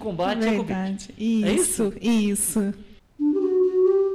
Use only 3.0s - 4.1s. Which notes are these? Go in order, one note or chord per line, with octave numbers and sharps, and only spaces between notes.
D4
G4
F#4
F#4
G4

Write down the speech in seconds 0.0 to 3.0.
combate à Covid. Verdade. É isso? Isso, isso.